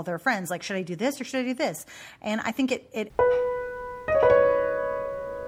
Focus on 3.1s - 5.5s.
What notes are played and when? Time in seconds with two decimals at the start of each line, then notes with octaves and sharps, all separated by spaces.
3.19 B4
4.08 D#5
4.15 C#5
4.23 B4
4.30 C#5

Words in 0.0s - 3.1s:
their friends. Like, should I do this or should I do this? And I think it, it